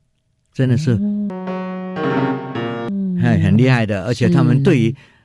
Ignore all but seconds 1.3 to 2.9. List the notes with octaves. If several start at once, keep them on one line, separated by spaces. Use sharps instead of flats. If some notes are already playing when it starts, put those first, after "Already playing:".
Already playing: F#3
F#3
D#3
C#3
C3
C#3
A#2